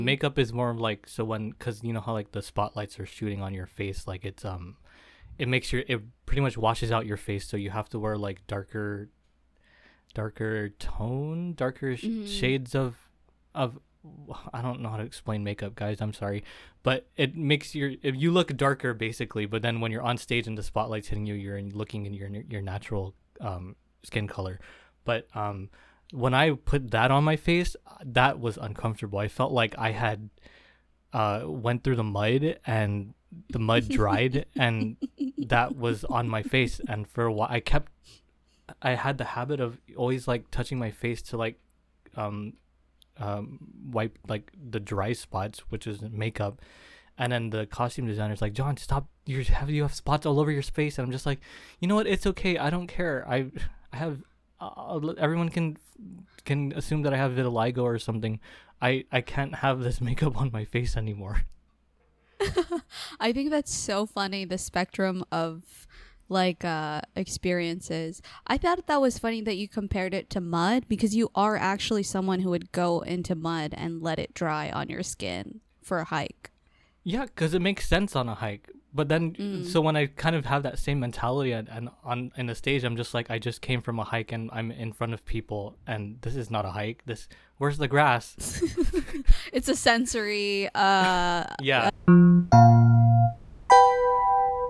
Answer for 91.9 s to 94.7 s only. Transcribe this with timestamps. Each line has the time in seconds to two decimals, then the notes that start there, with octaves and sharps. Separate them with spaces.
92.08 F3
92.52 A#2 F5
93.70 B4 G5 B5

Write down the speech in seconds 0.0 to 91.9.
makeup is more of like so when cuz you know how like the spotlights are shooting on your face like it's um it makes your it pretty much washes out your face so you have to wear like darker darker tone darker sh- Mhm. shades of of I don't know how to explain makeup guys. I'm sorry. But it makes your if you look darker basically but then when you're on stage and the spotlight's hitting you you're looking in your your natural um skin color. But um when I put that on my face that was uncomfortable. I felt like I had uh went through the mud and the mud dried and that was on my face. And for a while I kept I had the habit of always like touching my face to like um um wipe like the dry spots which is makeup. And then the costume designer's like John stop you have you have spots all over your face and I'm just like you know what? It's okay. I don't care. I I have uh, everyone can can assume that I have vitiligo or something. I I can't have this makeup on my face anymore. I think that's so funny. The spectrum of like uh experiences. I thought that was funny that you compared it to mud because you are actually someone who would go into mud and let it dry on your skin for a hike. Yeah, because it makes sense on a hike. But then, Mm. so when I kind of have that same mentality and, and on in the stage, I'm just like, I just came from a hike and I'm in front of people, and this is not a hike. This, where's the grass? It's a sensory uh Yeah.